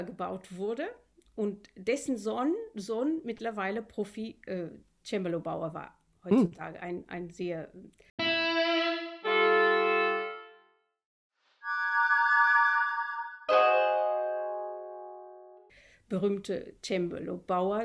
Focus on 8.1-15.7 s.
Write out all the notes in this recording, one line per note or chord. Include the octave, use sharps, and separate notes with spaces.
E4
G3 F4 A4
A#5 D6 F#6 G#6
F#4 G#4 C5 D#5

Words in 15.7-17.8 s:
berühmter Cembalo-Bauer,